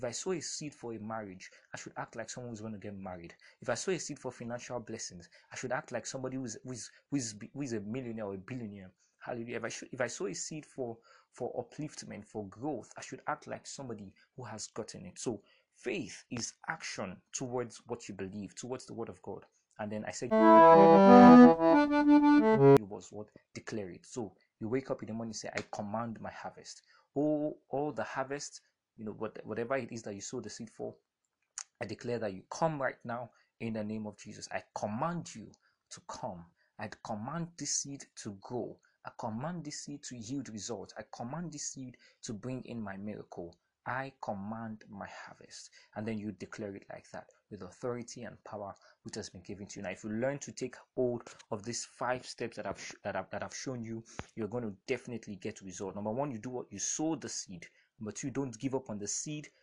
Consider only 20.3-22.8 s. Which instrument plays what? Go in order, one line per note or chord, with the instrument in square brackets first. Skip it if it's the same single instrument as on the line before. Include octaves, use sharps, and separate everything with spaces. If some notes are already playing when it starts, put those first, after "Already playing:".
Already playing: [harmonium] A3
E4
E3
G3
G3
B3
E3
E3
E3
D4
D4
D4
D4
A3
C#3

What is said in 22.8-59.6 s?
you was what? Declare it. So you wake up in the morning, and say, I command my harvest. All, all the harvest, you know, what, whatever it is that you sow the seed for, I declare that you come right now in the name of Jesus. I command you to come. I command this seed to grow. I command this seed to yield results. I command this seed to bring in my miracle. I command my harvest. And then you declare it like that with authority and power which has been given to you. Now, if you learn to take hold of these five steps that I've that I've, that I've shown you, you're going to definitely get result. Number one, you do what you sow the seed. Number two, don't give up on the seed